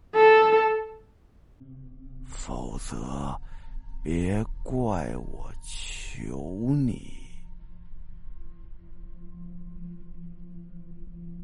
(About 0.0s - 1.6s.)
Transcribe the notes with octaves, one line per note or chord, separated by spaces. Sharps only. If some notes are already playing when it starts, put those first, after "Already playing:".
A4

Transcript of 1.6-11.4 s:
否则别怪我求你。